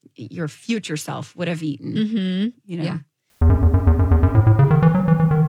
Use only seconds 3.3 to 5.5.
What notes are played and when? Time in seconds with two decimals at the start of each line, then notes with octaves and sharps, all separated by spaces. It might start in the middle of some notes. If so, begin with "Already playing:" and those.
3.41 E2
3.50 F#2
3.62 E2
3.74 F#2
3.87 E2
3.99 F#2
4.11 E2
4.23 F#2
4.35 A2
4.47 A2
4.59 C#3
4.71 D#3
4.82 E3
4.95 F#3
5.08 E3
5.20 E3
5.31 D#3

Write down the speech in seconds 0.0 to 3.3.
your future self would have eaten. Mm-hmm. You know. Yeah.